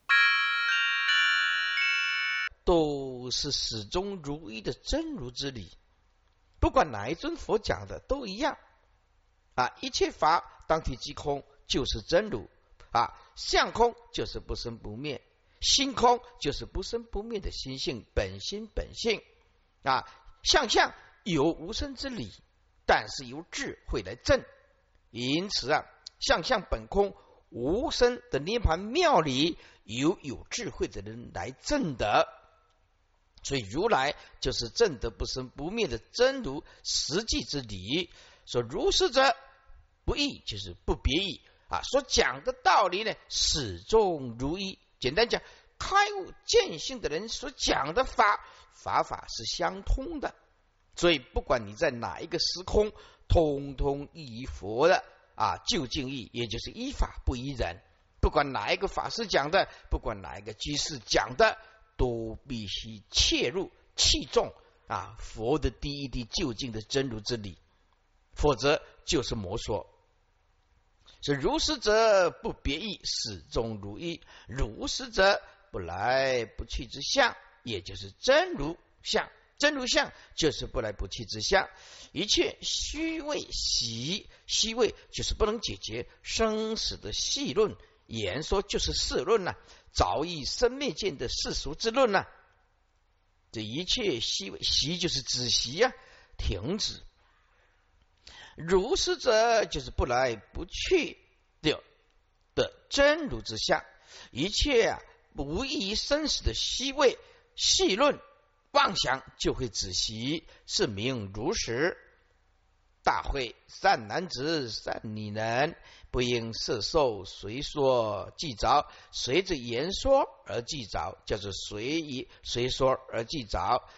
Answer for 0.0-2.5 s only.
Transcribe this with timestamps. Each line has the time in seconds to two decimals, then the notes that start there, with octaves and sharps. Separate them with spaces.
0.09 C#6 E6 F6 G#6 A#6 D7
0.68 G6 F7
1.08 F#6 A6 D7 F7 F#7
1.77 C#7 E7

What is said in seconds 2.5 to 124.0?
都是始终如一的真如之理，不管哪一尊佛讲的都一样啊。一切法当体即空，就是真如啊，相空就是不生不灭。心空就是不生不灭的心性本心本性啊，相相有无生之理，但是由智慧来证。因此啊，相相本空无生的涅盘妙理，由有智慧的人来证得。所以如来就是证得不生不灭的真如实际之理。说如是者不异，就是不别异啊。所讲的道理呢，始终如一。简单讲，开悟见性的人所讲的法法法是相通的，所以不管你在哪一个时空，通通依佛的啊，究竟义，也就是依法不依人。不管哪一个法师讲的，不管哪一个居士讲的，都必须切入器重啊佛的第一滴究竟的真如之理，否则就是魔说。是如实者不别异，始终如一；如实者不来不去之相，也就是真如相。真如相就是不来不去之相。一切虚位喜虚位，就是不能解决生死的细论，言说就是世论呐，早已生灭见的世俗之论呐。这一切习习就是止习呀，停止。如是者，就是不来不去的的真如之相，一切啊，无异于生死的虚位细论妄想，就会止息，是名如实。大会善男子、善女人，不应色受随说即着，随着言说而即着，叫做随意随说而即着。